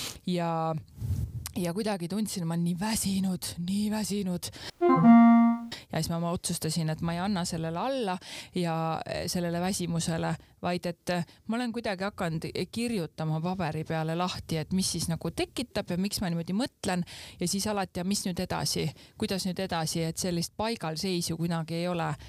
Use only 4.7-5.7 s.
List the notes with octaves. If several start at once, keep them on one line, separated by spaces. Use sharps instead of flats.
F4
C4
E3
A#3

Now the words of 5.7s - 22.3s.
Ja siis ma, ma otsustasin, et ma ei anna sellele alla ja eh, sellele väsimusele, vaid et eh, ma olen kuidagi hakanud kirjutama paberi peale lahti, et mis siis nagu tekitab ja miks ma niimoodi mõtlen. Ja siis alati, mis nüüd edasi, kuidas nüüd edasi, et sellist paigalseisu kunagi ei ole,